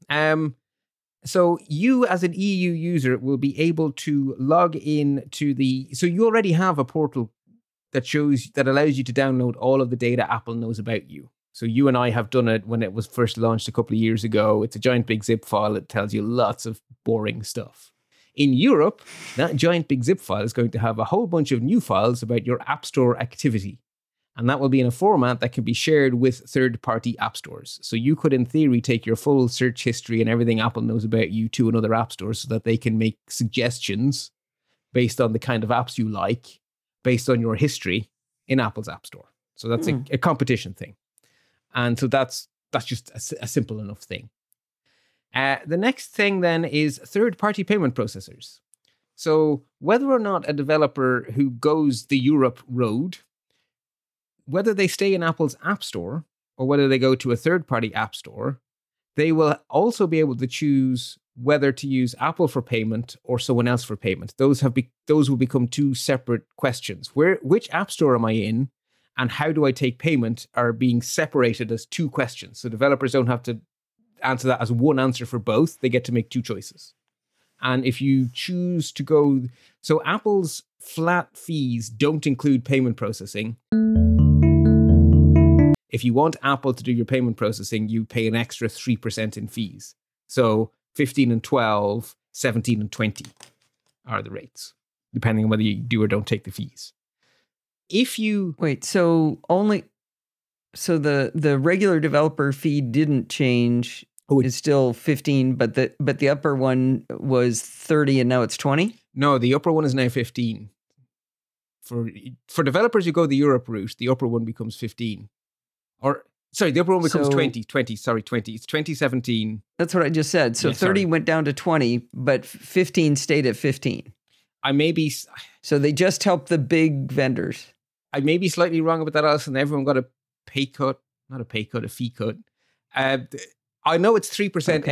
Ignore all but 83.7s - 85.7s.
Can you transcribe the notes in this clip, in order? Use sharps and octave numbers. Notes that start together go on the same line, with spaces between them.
A3
E2
D3
E4
A3
E2
D3
E4
D4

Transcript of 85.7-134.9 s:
If you want Apple to do your payment processing, you pay an extra 3% in fees. So 15 and 12 17 and 20 are the rates, depending on whether you do or don't take the fees. If you wait, so only So the the regular developer fee didn't change. Oh, it- it's still 15, but the but the upper one was 30 and now it's 20. No, the upper one is now 15. For for developers who go the Europe route, the upper one becomes 15. Or sorry, the upper one becomes So- 20, 20, sorry, 20. It's 2017. That's what I just said. So Yeah, 30 sorry. went down to 20, but 15 stayed at 15. I may be So they just helped the big vendors. I may be slightly wrong about that, Allison. Everyone got a pay cut, not a pay cut, a fee cut. Uh, I know it's three percent Okay.